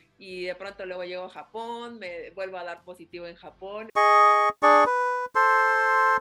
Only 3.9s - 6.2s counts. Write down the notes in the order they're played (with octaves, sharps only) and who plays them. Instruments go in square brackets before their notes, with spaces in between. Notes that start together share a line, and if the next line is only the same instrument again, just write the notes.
[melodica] G#4 D#5 C#6
D4 G#4 D5 C#6
B4
A4 C5 C6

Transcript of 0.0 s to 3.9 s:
Y de pronto luego llego a Japón, me vuelvo a dar positivo en Japón.